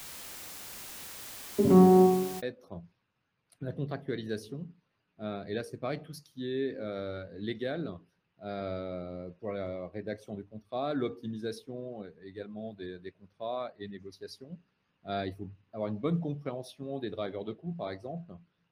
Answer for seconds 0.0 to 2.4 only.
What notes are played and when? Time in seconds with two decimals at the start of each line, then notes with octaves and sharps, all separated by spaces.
1.58 G#3
1.64 C#3
1.70 F#3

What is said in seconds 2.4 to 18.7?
être la contractualisation. et là, c'est pareil, tout ce qui est légal pour la rédaction du contrat, l'optimisation également des, des, contrats et négociations. il faut avoir une bonne compréhension des drivers de coûts, par exemple,